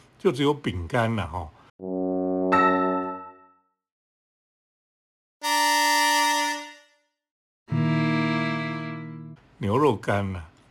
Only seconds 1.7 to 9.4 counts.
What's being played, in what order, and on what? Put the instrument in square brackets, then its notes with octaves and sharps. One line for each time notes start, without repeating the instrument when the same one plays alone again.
[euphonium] F#2
[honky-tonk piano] A5 E6 A#6
[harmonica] D4 A#5
[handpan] A#2 D#3 [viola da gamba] A#3 E4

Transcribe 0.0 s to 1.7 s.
就只有饼干了哈，